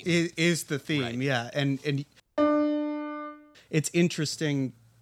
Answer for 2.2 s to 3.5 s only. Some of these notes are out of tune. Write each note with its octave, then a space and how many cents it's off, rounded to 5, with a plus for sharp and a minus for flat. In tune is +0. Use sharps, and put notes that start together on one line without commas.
D4 +25